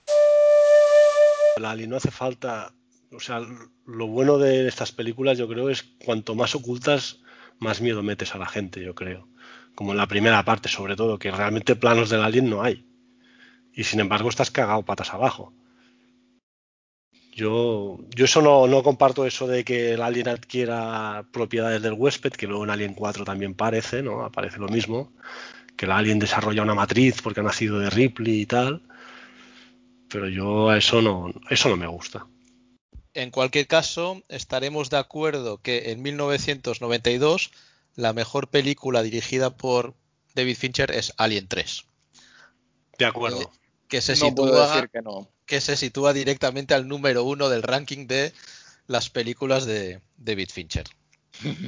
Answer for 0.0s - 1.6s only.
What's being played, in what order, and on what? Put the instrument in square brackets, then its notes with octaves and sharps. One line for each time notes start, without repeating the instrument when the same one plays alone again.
[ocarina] D5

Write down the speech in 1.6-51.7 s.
el alien, no hace falta. O sea, lo bueno de estas películas, yo creo, es cuanto más ocultas, más miedo metes a la gente, yo creo. Como en la primera parte, sobre todo, que realmente planos del alien no hay. Y sin embargo, estás cagado patas abajo. Yo, yo eso no, no comparto eso de que el alien adquiera propiedades del huésped, que luego en Alien 4 también parece, ¿no? Aparece lo mismo, que el alien desarrolla una matriz porque ha nacido de Ripley y tal. Pero yo a eso no, eso no me gusta. En cualquier caso, estaremos de acuerdo que en 1992 la mejor película dirigida por David Fincher es Alien 3, De acuerdo. que se no puedo sitúa decir que no. que se sitúa directamente al número uno del ranking de las películas de David Fincher.